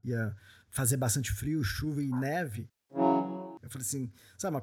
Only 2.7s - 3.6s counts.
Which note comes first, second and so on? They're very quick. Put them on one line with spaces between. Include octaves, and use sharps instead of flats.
C#3 E3 F#3